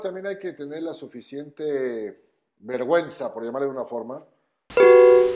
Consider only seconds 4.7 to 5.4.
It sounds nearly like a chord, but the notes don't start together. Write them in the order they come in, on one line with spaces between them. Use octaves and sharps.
B4 G4 F#4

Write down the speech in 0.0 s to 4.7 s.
también hay que tener la suficiente vergüenza, por llamarle de una forma,